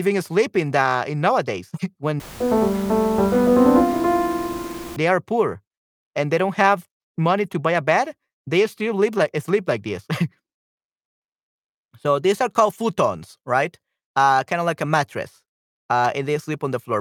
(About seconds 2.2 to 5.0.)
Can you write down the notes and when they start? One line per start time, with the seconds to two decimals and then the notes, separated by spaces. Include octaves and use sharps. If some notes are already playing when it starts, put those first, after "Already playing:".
2.40 B3
2.51 A3
2.61 G3
2.90 A3
3.18 G3
3.32 B3
3.47 B3
3.56 C4
3.66 D4
3.75 F4
3.93 E4
4.04 F4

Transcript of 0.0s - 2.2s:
even sleep in the in nowadays when